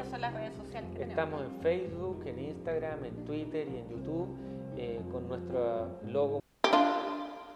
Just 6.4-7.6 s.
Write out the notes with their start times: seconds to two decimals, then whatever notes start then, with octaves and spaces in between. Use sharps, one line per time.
6.64 G4
6.73 D4 F4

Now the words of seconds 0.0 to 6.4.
cuáles son las redes sociales que Estamos tenemos. en Facebook, en Instagram, en Twitter y en YouTube eh, con nuestro logo